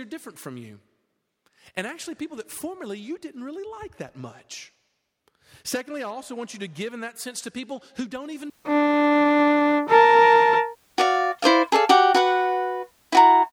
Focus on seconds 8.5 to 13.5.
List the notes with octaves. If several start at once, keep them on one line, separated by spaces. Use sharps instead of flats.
D4
A#4 A5
F#4 D5 F5
E4 C5 D5 F5
G#4 A4 D5 F5
F#4 G4 F#5 D6
F#4 B4 F#5
E4 F#4 A#5